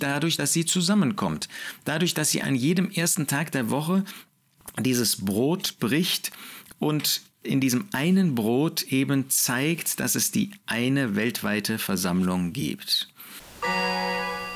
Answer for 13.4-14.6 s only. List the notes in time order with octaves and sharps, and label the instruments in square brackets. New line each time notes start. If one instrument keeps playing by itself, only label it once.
[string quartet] F#3 [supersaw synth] B4 G#5 [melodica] A#5 [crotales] D6 B6